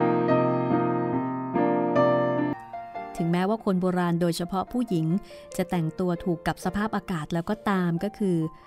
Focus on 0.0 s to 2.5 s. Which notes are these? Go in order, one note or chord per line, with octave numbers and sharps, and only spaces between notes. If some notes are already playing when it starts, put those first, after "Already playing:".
Already playing: C3 F3 A#3 D#4 G5
C3 D#5
F3 A#3 D#4
C3
F3 A#3 D4
C3 D5
D4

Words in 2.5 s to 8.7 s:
ถึงแม้ว่าคนโบราณโดยเฉพาะผู้หญิงจะแต่งตัวถูกกับสภาพอากาศแล้วก็ตามก็คือ